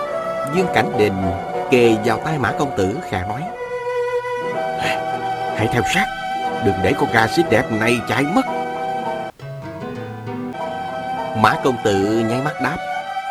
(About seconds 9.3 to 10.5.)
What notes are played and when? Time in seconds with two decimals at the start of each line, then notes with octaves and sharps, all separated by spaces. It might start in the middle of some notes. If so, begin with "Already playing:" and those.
9.39 C#3 E5
9.62 F#2 D#3 E4
9.80 D#2 G#3 B3
9.95 A2 B3
10.26 D#3 G3 B3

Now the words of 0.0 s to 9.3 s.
Dương Cảnh Đình kề vào tay Mã Công Tử, khà nói. Hãy theo sát, Đừng để con gà xích đẹp này chạy mất.